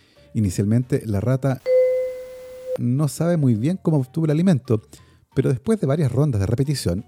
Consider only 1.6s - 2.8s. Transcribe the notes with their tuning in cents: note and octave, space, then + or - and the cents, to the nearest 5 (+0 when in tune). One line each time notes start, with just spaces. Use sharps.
C5 -45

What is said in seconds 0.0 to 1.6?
Inicialmente la rata